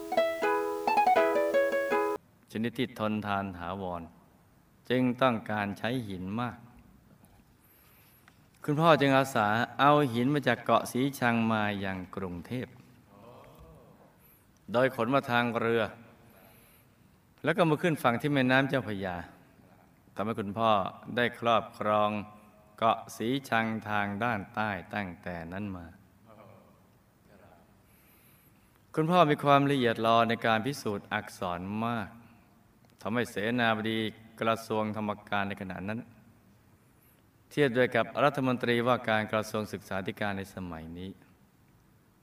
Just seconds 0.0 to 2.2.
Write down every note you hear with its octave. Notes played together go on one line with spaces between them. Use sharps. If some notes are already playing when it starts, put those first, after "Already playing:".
Already playing: E4 G#4
F#5
E5
E4 G#4 B4
A5
G#5
F#5
E4 G#4 B4 E5
D5
C#5
C#5
E4 G#4 B4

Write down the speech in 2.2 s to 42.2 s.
ชนิดที่ทนทานถาวรจึงต้องการใช้หินมากคุณพ่อจึงอาสาเอาหินมาจากเกาะสีชังมาอย่างกรุงเทพโดยขนมาทางเรือแล้วก็มาขึ้นฝั่งที่แม่น้ำเจ้าพระยาทำให้คุณพ่อได้ครอบครองเกาะสีชังทางด้านใต้ตั้งแต่นั้นมาคุณพ่อมีความละเอียดรอในการพิสูจน์อักษรมากทำให้เสนาบดีกระทรวงธรรมการในขณะนั้นเทียบด้วยกับรัฐมนตรีว่าการกระทรวงศึกษาธิการในสมัยนี้